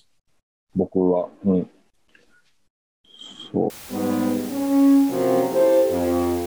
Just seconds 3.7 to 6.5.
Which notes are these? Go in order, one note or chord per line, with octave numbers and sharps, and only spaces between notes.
G#2 G3 B3
C#4
C3 F3 F#3 A#3 C4 C#4
E4 G4 A4 C5
F2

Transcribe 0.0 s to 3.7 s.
僕は、うん。そう。